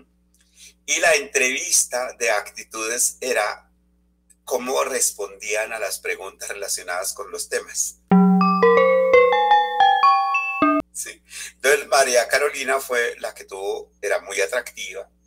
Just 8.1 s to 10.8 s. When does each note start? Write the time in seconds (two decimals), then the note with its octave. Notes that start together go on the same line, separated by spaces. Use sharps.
8.11 F#3
8.41 D6
8.63 A#4
8.77 C5
9.13 B4
9.32 G#5
9.51 G#5
9.80 G5
10.03 C#6
10.34 E7
10.62 D4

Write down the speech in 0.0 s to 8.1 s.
Y la entrevista de actitudes era cómo respondían a las preguntas relacionadas con los temas.